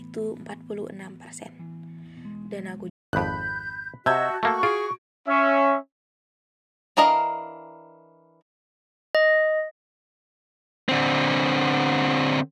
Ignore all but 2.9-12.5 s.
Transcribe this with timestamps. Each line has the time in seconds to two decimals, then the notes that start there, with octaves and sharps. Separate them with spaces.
3.13 G#1 F2 B5 F#6 G6
4.06 C3 F#4 D#5 E5 A5 G6 G#6
4.43 A3 A#3 F#4 A4 C#6
4.63 F4 F#4 G#4 D7
5.28 C#4 E5
6.97 E3 D4 A#4 D#5 F5
9.15 D#5
10.89 D3 C4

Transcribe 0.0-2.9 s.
itu 46%. Dan aku